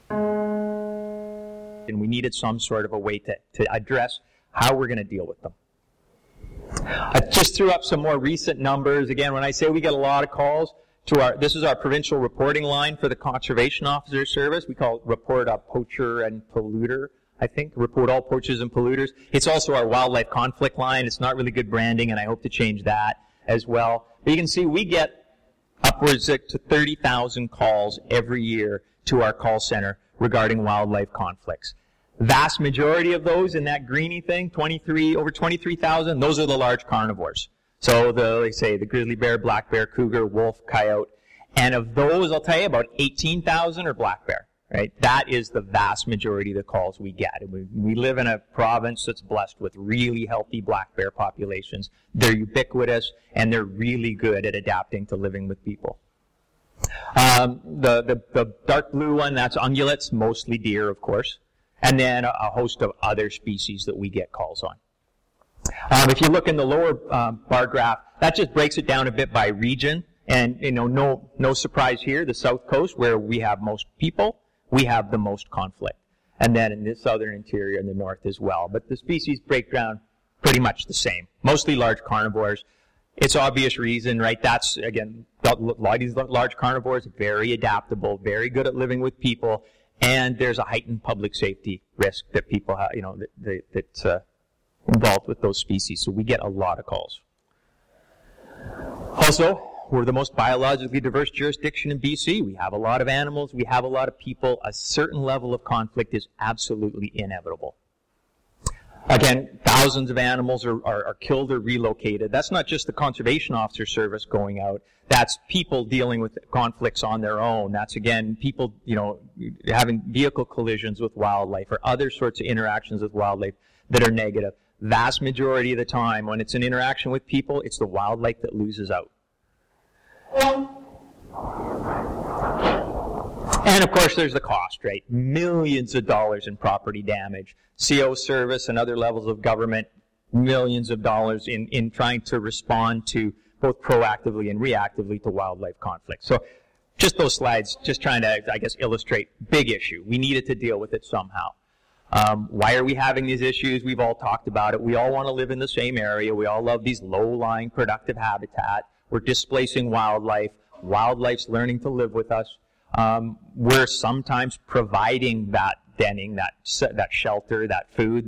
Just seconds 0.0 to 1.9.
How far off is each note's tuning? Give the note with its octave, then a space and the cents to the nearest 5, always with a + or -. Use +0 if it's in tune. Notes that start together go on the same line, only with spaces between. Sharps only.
G#3 +20